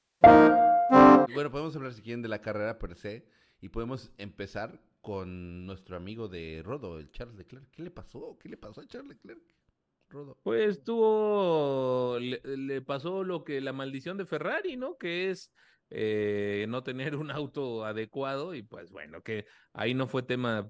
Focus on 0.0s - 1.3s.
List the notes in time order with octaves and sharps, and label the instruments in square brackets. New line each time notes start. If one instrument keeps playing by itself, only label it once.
[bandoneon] F3 A#3 D#4 A#4 [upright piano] F5
[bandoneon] D3 G3 C4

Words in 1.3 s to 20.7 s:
bueno, podemos hablar si quieren de la carrera per se y podemos empezar con nuestro amigo de Rodo, el Charles Leclerc. ¿Qué le pasó? ¿Qué le pasó a Charles Leclerc? Rodo. Pues tuvo, le, le pasó lo que la maldición de Ferrari, ¿no? Que es eh, no tener un auto adecuado y pues bueno, que ahí no fue tema